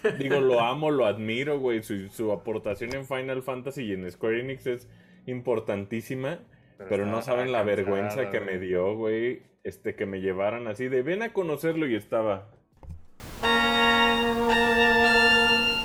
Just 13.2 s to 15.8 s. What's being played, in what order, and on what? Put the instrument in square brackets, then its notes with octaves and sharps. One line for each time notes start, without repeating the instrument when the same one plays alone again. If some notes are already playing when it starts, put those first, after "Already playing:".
[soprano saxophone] A#3 [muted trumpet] C#4 [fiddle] A#5
[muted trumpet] A5 [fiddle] A#5
[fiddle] F6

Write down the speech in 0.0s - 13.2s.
Digo, lo amo, lo admiro, güey. Su, su aportación en Final Fantasy y en Square Enix es importantísima. Pero Pero, no saben la vergüenza que güey. me dio, güey. Este, que me llevaran así de ven a conocerlo y estaba.